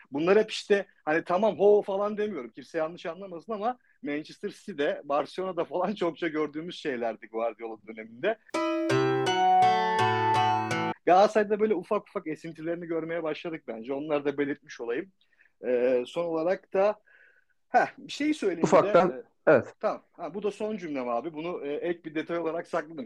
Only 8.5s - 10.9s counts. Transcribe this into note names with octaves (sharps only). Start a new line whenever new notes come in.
E4 D#5
C3 E5
F#3 F#5
A3 E5
A2 F#4
A2 F#4
E3